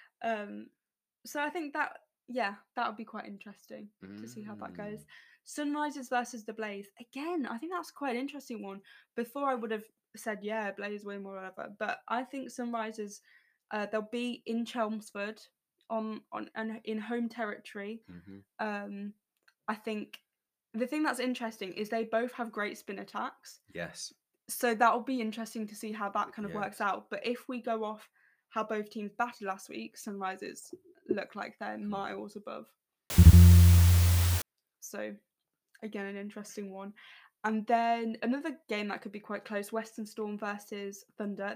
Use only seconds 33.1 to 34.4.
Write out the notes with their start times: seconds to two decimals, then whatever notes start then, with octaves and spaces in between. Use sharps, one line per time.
33.18 F2
33.26 E2
33.33 F2